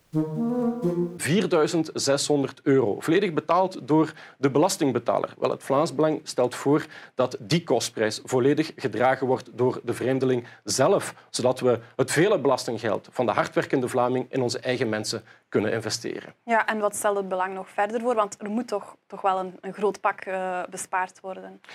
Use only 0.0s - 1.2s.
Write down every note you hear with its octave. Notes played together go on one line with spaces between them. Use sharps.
D#3
A#3
B3
A#3
F3